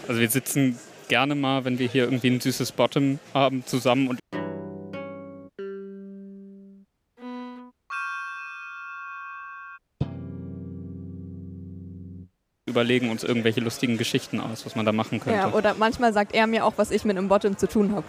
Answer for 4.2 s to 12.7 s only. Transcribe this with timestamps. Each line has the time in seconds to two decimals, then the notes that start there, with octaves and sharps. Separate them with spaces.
4.33 G2 E3 F#3
4.93 C#4
5.59 G3
7.18 B3
7.90 C#6 D6 F6 G6 D#7 E7
10.00 F#2 C3 E3 A#3